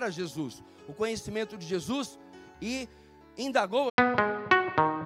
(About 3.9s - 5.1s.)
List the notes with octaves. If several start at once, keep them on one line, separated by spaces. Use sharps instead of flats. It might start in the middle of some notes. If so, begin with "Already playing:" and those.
B3
G#3
F#4
D#3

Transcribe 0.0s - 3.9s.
a Jesus, o conhecimento de Jesus e indagou